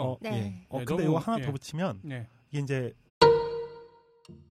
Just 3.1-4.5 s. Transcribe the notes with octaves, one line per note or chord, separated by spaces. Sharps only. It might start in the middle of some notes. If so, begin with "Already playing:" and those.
A#4 B4